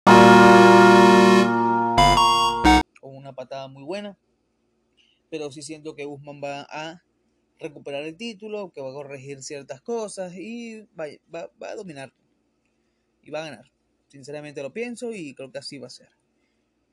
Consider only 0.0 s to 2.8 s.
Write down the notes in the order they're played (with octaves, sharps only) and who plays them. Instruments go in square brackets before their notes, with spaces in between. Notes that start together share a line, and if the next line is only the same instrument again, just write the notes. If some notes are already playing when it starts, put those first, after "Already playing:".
[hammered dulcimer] A#2 A#3 [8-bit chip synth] G3 F4 F#4
[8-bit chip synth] G1 F5 B5
A#5 C#6
B1 D#4 F#5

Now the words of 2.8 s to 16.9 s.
con una patada muy buena. Pero sí siento que Usman va a recuperar el título, que va a corregir ciertas cosas y va, va, a dominar. Y va a ganar. Sinceramente lo pienso y creo que así va a ser.